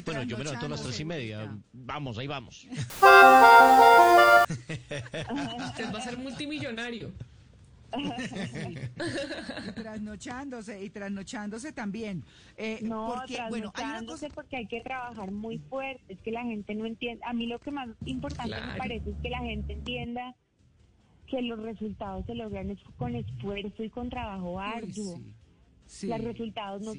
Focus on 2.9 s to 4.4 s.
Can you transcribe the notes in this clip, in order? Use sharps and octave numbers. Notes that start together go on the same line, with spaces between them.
G4 C5 F5
C4
A#4 F5
C4
A#4 F5
F4
D5 F5